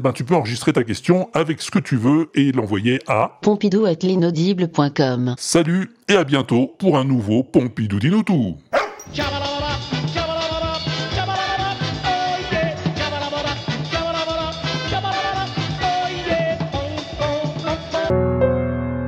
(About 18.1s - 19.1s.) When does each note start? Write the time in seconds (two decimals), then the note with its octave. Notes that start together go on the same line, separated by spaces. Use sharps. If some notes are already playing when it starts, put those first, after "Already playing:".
Already playing: E2 B2 F#3 C#5
18.41 C5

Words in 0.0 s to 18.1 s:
ben tu peux enregistrer ta question avec ce que tu veux et l'envoyer à Pompidou at l'inaudible.com. Salut et à bientôt pour un nouveau Pompidou dis-nous tout.